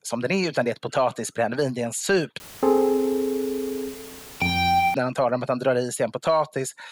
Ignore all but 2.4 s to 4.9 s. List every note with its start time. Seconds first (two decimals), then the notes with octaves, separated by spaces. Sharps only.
2.63 C4 G#4 A4
4.42 F2 G5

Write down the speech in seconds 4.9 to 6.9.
När han talar om att han drar i sig en potatis